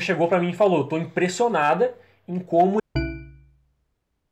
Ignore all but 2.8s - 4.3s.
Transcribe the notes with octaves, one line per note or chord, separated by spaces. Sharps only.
B1 C#3 E4 F#6 D7